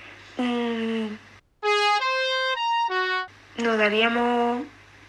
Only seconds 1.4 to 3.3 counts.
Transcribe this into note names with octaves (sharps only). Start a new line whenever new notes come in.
G#4
C5
A#5
F#4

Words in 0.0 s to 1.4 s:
mm,